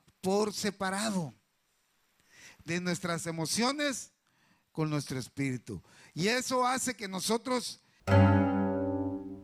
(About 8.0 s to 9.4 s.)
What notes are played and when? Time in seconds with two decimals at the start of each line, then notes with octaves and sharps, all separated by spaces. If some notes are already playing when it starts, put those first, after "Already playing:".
8.07 G2 C#4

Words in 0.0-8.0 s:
por separado de nuestras emociones con nuestro espíritu. Y eso hace que nosotros